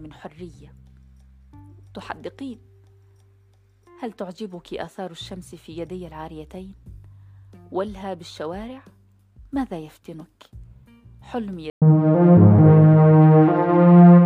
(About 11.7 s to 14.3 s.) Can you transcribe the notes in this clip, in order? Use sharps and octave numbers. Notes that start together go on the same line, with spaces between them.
D#3
F3
G#2
D#3
F3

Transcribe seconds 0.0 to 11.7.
من حرية. تحدقين. هل تعجبك آثار الشمس في يدي العاريتين؟ ولها بالشوارع؟ ماذا يفتنك؟ حلمي